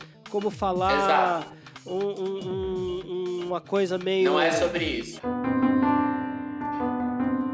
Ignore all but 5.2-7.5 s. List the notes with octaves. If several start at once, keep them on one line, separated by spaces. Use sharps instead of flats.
B3
C4
C4
D4
D4
B3
B3
C4